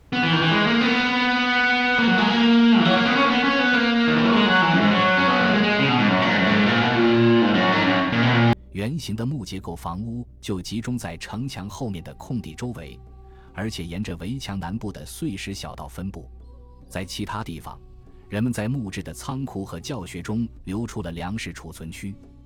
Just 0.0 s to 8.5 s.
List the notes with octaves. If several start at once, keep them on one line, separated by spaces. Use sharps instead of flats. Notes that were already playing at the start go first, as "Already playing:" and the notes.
B3
E3
D#3
E3
G#3
A#3
B3
A#3
F#3
G#3
A#3
E3
F#3
A#3
B3
C#4
A#3
B3
C#4
B3
A#3
D#3
E3
F#3
G#3
F#3
E3
F#2
G#2
F#3
C#4
B3
A#3
G#3
G#3
C#3
B2
G#2
F#2
A#2
G#2
F#2
G#2
A#2
B2
A#2
G#2
F#2
G#2
F#2
A#2
B2
A#2